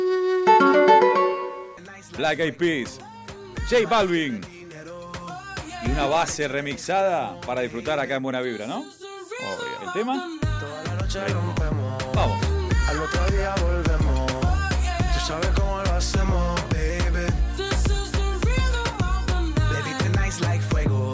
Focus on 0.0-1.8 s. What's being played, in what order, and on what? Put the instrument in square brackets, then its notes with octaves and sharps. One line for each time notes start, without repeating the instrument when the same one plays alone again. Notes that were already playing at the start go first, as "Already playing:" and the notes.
Already playing: [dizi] F#4
[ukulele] A4
C#4
D4
A4
B4
C#5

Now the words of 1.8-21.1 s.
Black Eyed Peas, J Balvin y una base remixada para disfrutar acá en Buena Vibra, ¿no? Obvio. ¿El tema? Toda la noche rompemos. Vamos. Al otro día volvemos. Sabes cómo lo hacemos, baby. Baby, tonight's like fuego.